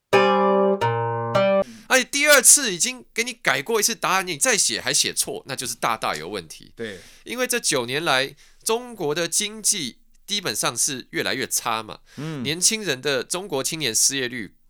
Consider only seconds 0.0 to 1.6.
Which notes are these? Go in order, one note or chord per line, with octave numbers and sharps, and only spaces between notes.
G3 C4 D5 G#5
A#2
G3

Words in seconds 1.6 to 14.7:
而且第二次已经给你改过一次答案，你再写还写错，那就是大大有问题。对，因为这九年来中国的经济基本上是越来越差嘛，嗯，年轻人的中国青年失业率